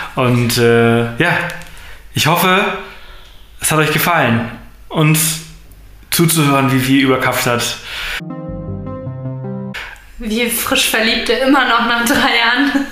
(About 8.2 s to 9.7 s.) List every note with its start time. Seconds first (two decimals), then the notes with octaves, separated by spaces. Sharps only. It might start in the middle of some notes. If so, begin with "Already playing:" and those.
Already playing: D#3 F3
8.30 C4
8.48 G1
8.68 G2
8.86 C4
9.06 C3
9.25 C3
9.44 G3